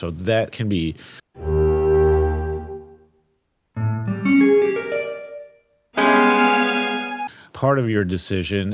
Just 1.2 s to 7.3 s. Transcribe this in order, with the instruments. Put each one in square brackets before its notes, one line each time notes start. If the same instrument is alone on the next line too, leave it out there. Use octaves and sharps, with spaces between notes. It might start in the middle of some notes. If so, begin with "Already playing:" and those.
[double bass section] D#2 [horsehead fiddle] G4
[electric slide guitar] A2
G3
C#4
G#4
G4
A#4
D5
[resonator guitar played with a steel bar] G3 G#3 C#4 [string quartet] B3 F5 [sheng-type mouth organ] G#5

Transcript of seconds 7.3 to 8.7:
part of your decision.